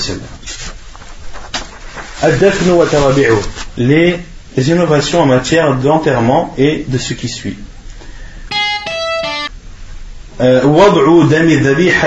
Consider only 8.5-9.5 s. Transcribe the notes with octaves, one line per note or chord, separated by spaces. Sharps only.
G#4
E5
D4